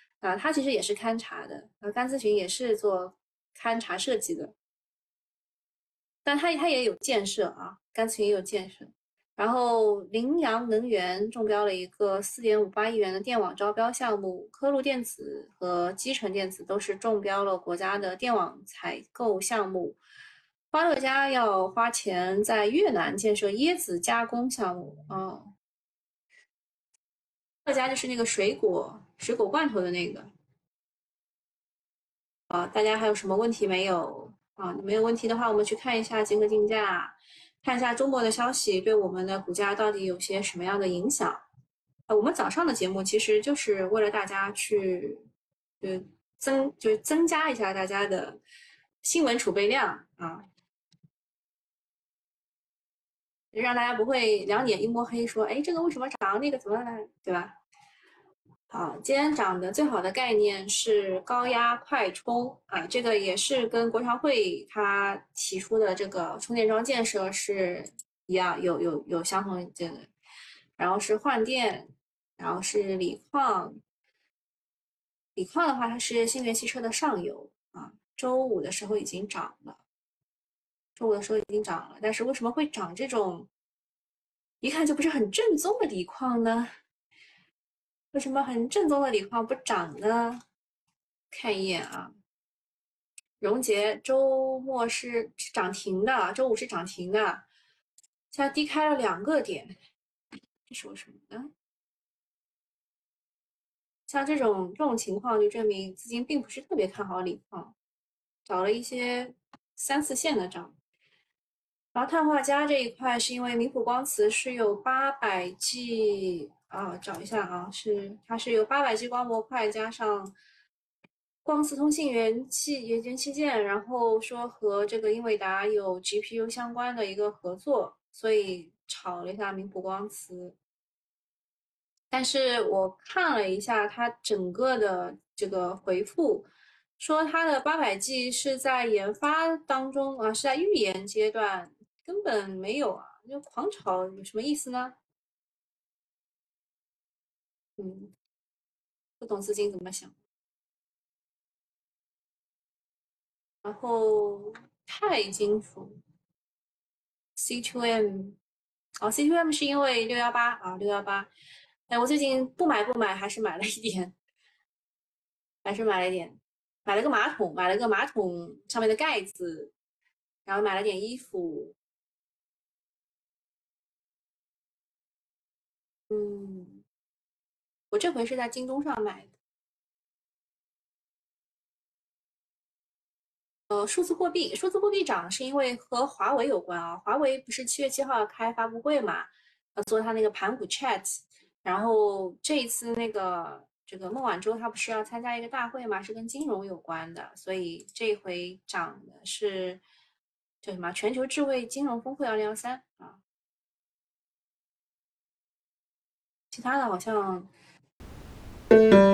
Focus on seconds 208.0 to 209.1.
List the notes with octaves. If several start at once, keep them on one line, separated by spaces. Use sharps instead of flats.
A3
G3